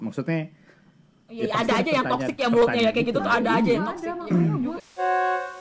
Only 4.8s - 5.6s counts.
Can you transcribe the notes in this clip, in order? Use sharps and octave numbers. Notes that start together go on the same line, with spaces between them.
F#4 C5 C#5 F#5